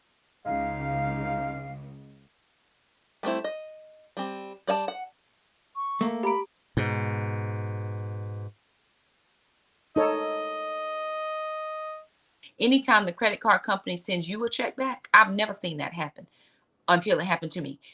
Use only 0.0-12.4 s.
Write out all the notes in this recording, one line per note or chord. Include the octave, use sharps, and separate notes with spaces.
C#2 C#3 G#3 D#4 F5
G3 A3 C4 E4
D#5
G3 C4
G3 D5 E5 A5
F#5
C#6
A3 A#3
G4 A#5 B5 D7
G#2 B2
D#4 A4 C#5 D#5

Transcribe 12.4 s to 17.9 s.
anytime the credit card company sends you a check back i've never seen that happen until it happened to me.